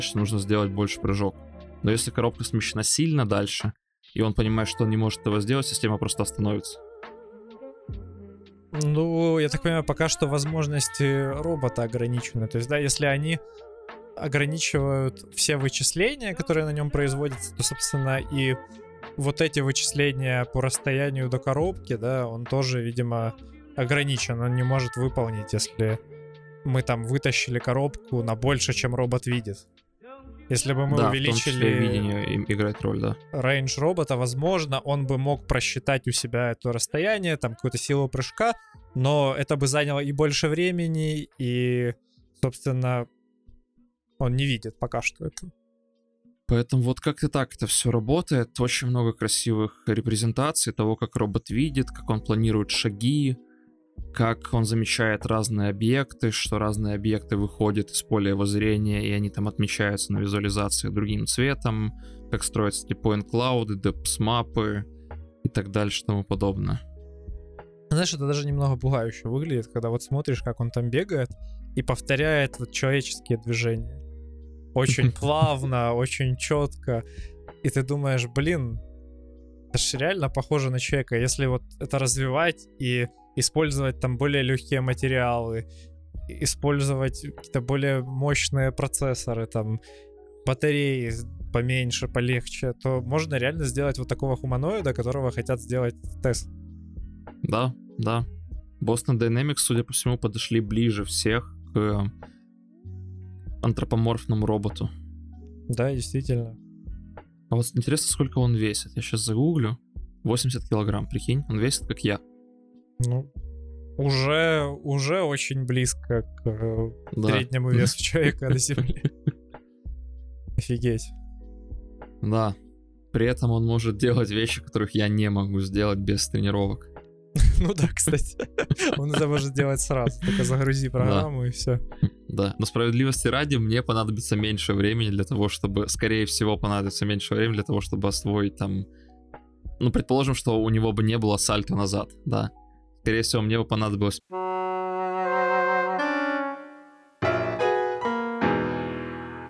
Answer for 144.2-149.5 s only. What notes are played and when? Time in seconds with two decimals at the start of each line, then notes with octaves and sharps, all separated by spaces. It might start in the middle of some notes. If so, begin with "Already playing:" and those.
144.32 F#3
145.25 C5
145.99 C#4 D4
147.22 A#1 F#3 F4 E5 F5
147.59 F#4 G#4 B4 G#5
148.01 A#3 B5
148.41 E2 G#2 B2 E3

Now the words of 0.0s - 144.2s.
что нужно сделать больше прыжок. Но если коробка смещена сильно дальше, и он понимает, что он не может этого сделать, система просто остановится. Ну, я так понимаю, пока что возможности робота ограничены. То есть, да, если они ограничивают все вычисления, которые на нем производятся, то, собственно, и вот эти вычисления по расстоянию до коробки, да, он тоже, видимо, ограничен. Он не может выполнить, если мы там вытащили коробку на больше, чем робот видит. Если бы мы да, увеличили... видение играет роль, да. Рейндж робота, возможно, он бы мог просчитать у себя это расстояние, там какую-то силу прыжка, но это бы заняло и больше времени, и, собственно, он не видит пока что это. Поэтому вот как-то так это все работает. Очень много красивых репрезентаций того, как робот видит, как он планирует шаги, как он замечает разные объекты, что разные объекты выходят из поля его зрения, и они там отмечаются на визуализации другим цветом, как строятся эти point cloud, depth мапы и так дальше и тому подобное. Знаешь, это даже немного пугающе выглядит, когда вот смотришь, как он там бегает и повторяет вот человеческие движения. Очень плавно, очень четко. И ты думаешь, блин, это же реально похоже на человека. Если вот это развивать и использовать там более легкие материалы, использовать какие-то более мощные процессоры, там батареи поменьше, полегче, то можно реально сделать вот такого хуманоида, которого хотят сделать тест. Да, да. Boston Dynamics, судя по всему, подошли ближе всех к антропоморфному роботу. Да, действительно. А вот интересно, сколько он весит. Я сейчас загуглю. 80 килограмм, прикинь, он весит как я. Ну, уже, уже очень близко к э, Да. среднему весу человека на Земле. Офигеть. Да. При этом он может делать вещи, которых я не могу сделать без тренировок. Ну да, кстати. Он это может делать сразу. Только загрузи программу и все. Да. Но справедливости ради, мне понадобится меньше времени для того, чтобы... Скорее всего, понадобится меньше времени для того, чтобы освоить там... Ну, предположим, что у него бы не было сальто назад, да. Скорее всего, мне бы понадобилось